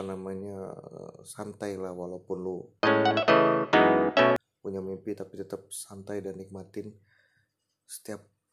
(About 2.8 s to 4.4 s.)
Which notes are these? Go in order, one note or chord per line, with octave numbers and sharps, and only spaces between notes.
A2 G#3 C#4 D#5
F#5
E5
C#3 E3 A3 D#5
F#2 E3 G#3 B3 D#4
B2 A3 C#4 E5